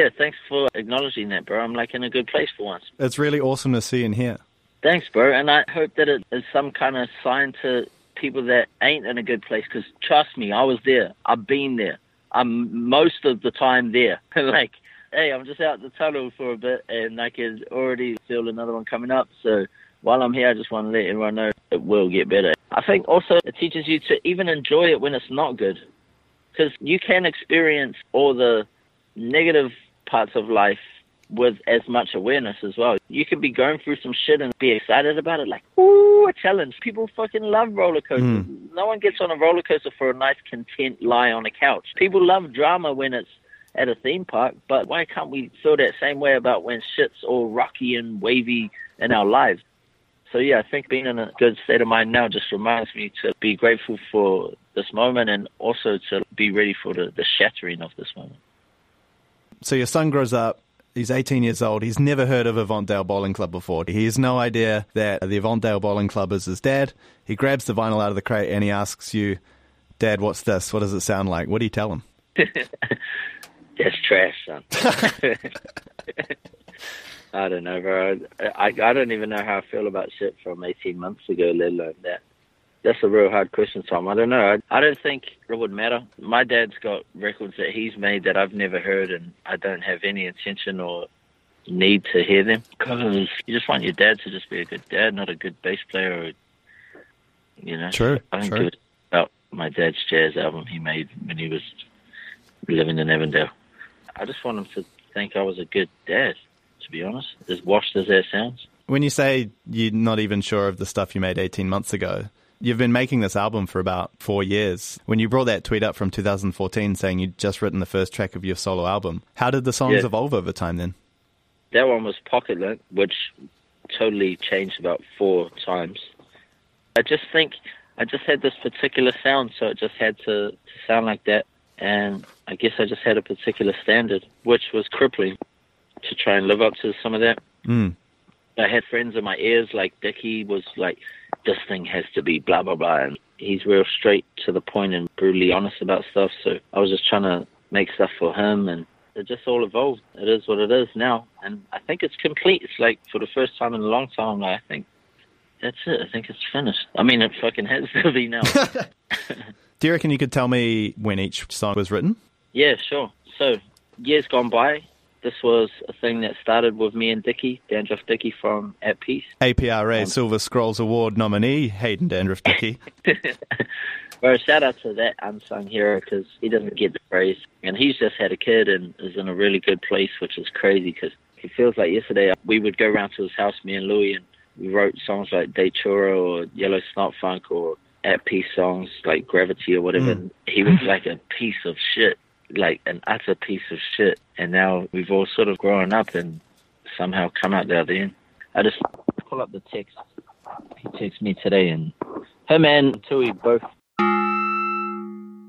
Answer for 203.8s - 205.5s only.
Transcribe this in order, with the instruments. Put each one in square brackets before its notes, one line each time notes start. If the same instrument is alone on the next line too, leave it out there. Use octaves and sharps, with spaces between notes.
[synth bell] G#3 F4 [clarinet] E6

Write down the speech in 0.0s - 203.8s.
yeah, thanks for acknowledging that, bro. I'm like in a good place for once. It's really awesome to see and hear. Thanks, bro. And I hope that it is some kind of sign to people that ain't in a good place. Because trust me, I was there. I've been there. I'm most of the time there. like, hey, I'm just out the tunnel for a bit, and I can already feel another one coming up. So while I'm here, I just want to let everyone know it will get better. I think also it teaches you to even enjoy it when it's not good. Because you can experience all the negative parts of life with as much awareness as well. You could be going through some shit and be excited about it, like, ooh, a challenge. People fucking love roller coasters. Hmm. No one gets on a roller coaster for a nice, content lie on a couch. People love drama when it's at a theme park, but why can't we feel that same way about when shit's all rocky and wavy in our lives? So yeah, I think being in a good state of mind now just reminds me to be grateful for this moment and also to be ready for the, the shattering of this moment. So your son grows up. He's 18 years old. He's never heard of Avantdale Bowling Club before. He has no idea that the Avantdale Bowling Club is his dad. He grabs the vinyl out of the crate and he asks you, Dad, what's this? What does it sound like? What do you tell him? That's trash, son. I don't know, bro. I, I don't even know how I feel about shit from 18 months ago, let alone that. That's a real hard question, Tom. I don't know. I, I don't think it would matter. My dad's got records that he's made that I've never heard, and I don't have any intention or need to hear them because you just want your dad to just be a good dad, not a good bass player. Or, you know, True, I don't true. give a about my dad's jazz album he made when he was living in Avondale. I just want him to think I was a good dad. To be honest, as washed as that sounds. When you say you're not even sure of the stuff you made 18 months ago, you've been making this album for about four years. When you brought that tweet up from 2014 saying you'd just written the first track of your solo album, how did the songs Yeah. evolve over time then? That one was Pocket Lint, which totally changed about four times. I just think I just had this particular sound, so it just had to, to sound like that. And I guess I just had a particular standard, which was crippling to try and live up to some of that. Mm. I had friends in my ears, like Dickie was like, this thing has to be blah, blah, blah. And he's real straight to the point and brutally honest about stuff. So I was just trying to make stuff for him and it just all evolved. It is what it is now. And I think it's complete. It's like for the first time in a long time, I think that's it. I think it's finished. I mean, it fucking has to be now. Do you reckon you could tell me when each song was written? Yeah, sure. So, years gone by, this was a thing that started with me and Dickie, Dandruff Dickie from At Peace. APRA Um, Silver Scrolls Award nominee Hayden Dandruff Dickey. Well, shout out to that unsung hero because he doesn't get the praise. And he's just had a kid and is in a really good place, which is crazy because it feels like yesterday we would go around to his house, me and Louie, and we wrote songs like Datura or Yellow Snot Funk or At Peace songs like Gravity or whatever. And he was like a piece of shit, like an utter piece of shit. And now we've all sort of grown up and somehow come out the other end. I just pull up the text. He texted me today and him and Tui both